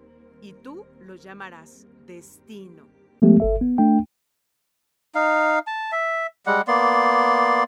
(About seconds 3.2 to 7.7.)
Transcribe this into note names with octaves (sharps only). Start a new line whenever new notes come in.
F3 G#3 A3 B3 G4
G1 A4 E5
B3
A3 D4 G5
D#4 F5
A5
E5
G3 G#3 F#5
A#3 B3 D5 C6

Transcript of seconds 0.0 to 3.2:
y tú lo llamarás destino.